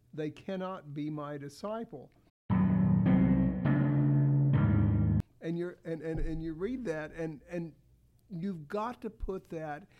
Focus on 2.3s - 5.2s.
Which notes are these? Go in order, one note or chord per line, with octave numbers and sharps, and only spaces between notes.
D#1 F#2 F#3
C2 F#3 B3 C4
C#3 A3 D4
D#2 G#2 D3 G3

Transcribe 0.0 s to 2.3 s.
they cannot be my disciple.